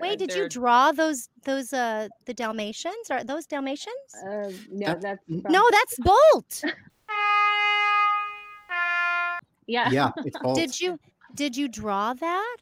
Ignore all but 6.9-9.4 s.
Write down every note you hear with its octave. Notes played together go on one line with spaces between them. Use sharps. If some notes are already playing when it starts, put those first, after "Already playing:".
G#4
F4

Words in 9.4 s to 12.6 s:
yeah, Yeah, it's both. Did you did you draw that?